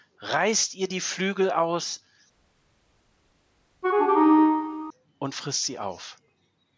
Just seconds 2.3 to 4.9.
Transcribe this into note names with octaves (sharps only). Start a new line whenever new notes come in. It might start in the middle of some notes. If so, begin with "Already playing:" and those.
F#4
G#4
D4
G4
D#4